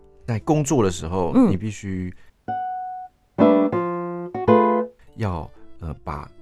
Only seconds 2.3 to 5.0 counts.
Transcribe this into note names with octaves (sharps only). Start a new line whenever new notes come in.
F#5
G3 A3 A#3 D4 B4 E5
F3
F#4
A3 F4 G#4 B4